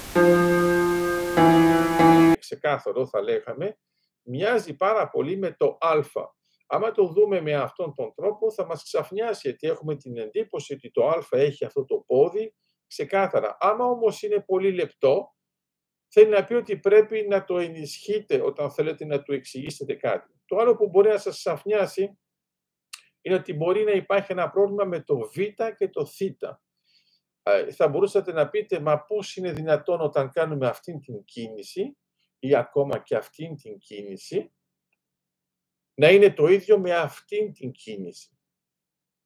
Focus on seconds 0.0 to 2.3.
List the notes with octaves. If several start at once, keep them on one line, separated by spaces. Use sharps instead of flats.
F3
E3
E3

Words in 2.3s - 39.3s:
ξεκάθαρο θα λέγαμε, μοιάζει πάρα πολύ με το α. Άμα το δούμε με αυτόν τον τρόπο θα μας ξαφνιάσει γιατί έχουμε την εντύπωση ότι το α έχει αυτό το πόδι ξεκάθαρα. Άμα όμως είναι πολύ λεπτό, θέλει να πει ότι πρέπει να το ενισχύετε όταν θέλετε να του εξηγήσετε κάτι. Το άλλο που μπορεί να σας ξαφνιάσει είναι ότι μπορεί να υπάρχει ένα πρόβλημα με το β και το θ. Ε, θα μπορούσατε να πείτε, μα πώς είναι δυνατόν όταν κάνουμε αυτήν την κίνηση ή ακόμα και αυτήν την κίνηση, να είναι το ίδιο με αυτήν την κίνηση.